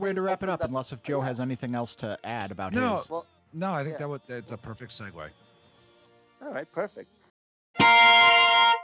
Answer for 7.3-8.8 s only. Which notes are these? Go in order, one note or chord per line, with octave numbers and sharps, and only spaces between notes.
A#4 F5 C6